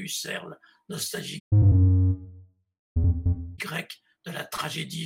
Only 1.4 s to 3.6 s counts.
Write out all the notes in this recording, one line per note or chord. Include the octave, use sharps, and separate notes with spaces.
G#2
G2
F#2
E2
F2
F2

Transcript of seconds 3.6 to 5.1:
grecque de la tragédie